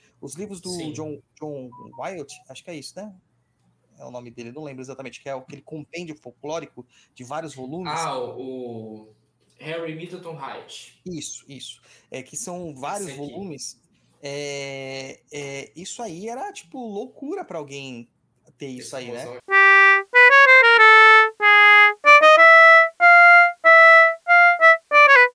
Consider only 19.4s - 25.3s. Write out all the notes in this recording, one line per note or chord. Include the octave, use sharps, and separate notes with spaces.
G4
B4
C#5
C5
A#4
A4
G#4
D5
D#5
E5
F5
E5
F5
E5
D5
C#5
B4